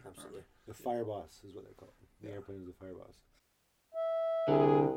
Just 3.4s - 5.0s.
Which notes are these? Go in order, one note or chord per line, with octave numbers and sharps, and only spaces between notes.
E5
C2 D3 G#4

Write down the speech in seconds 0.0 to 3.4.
Absolutely. The fire boss is what they're called. The Yeah. airplane is the fire boss.